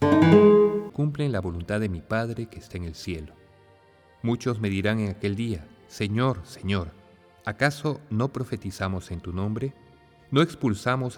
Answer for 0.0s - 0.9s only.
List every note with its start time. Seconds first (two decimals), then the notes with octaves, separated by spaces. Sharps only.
0.02 D3
0.12 D#4
0.22 E3
0.32 G#3